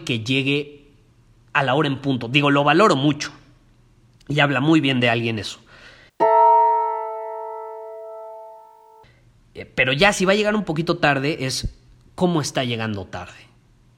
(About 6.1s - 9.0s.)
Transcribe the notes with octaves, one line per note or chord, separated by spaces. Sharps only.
A4 E5 A#5